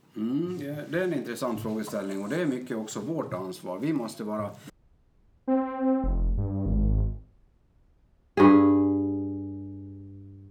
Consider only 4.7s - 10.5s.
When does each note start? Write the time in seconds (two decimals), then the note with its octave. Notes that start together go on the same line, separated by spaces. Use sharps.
5.48 C4
6.04 F1
6.37 G2
6.66 G#1
8.37 G2 G#4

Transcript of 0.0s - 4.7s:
Mm, det är en intressant frågeställning och det är mycket också vårt ansvar. Vi måste vara